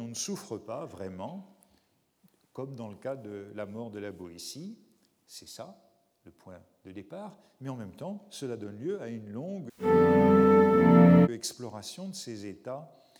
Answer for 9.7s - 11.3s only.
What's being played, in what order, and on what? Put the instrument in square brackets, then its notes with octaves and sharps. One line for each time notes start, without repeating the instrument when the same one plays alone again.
[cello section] F2 D3 G3 B3 [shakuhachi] A4
[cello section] F2 C3 F3 A#3 D4